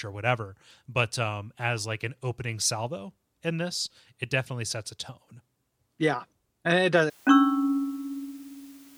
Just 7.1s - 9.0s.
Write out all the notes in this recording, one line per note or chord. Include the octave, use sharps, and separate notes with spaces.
C#4 D4 C#6 E6